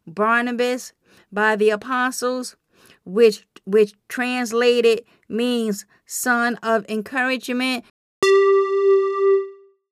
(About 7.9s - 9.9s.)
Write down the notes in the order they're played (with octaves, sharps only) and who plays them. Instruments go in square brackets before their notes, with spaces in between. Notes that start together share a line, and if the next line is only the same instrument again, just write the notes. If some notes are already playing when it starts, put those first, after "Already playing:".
[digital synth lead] G4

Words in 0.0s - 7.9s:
Barnabas by the apostles, which which translated means son of encouragement,